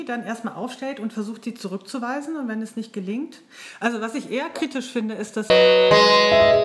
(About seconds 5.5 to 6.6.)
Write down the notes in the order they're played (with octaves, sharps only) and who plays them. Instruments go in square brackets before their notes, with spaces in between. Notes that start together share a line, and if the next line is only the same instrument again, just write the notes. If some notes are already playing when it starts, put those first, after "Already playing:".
Already playing: [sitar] F#3 [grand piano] B4 D#5
[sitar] G#3
[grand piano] E5
D#5